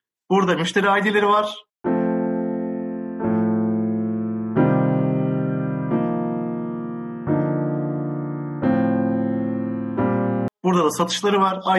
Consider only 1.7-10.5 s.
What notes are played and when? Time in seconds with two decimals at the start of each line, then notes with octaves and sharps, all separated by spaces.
1.84 F3 A3 C4
3.20 A2 F3 A3
4.56 C3 D#3 G3 C4 F4
5.91 F3 A#3 D#4
7.27 D3 F3 A#3 D#4
8.62 A2 F3 C4 F4
9.97 A#2 G3 C4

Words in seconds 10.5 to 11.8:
Burada da satışları var.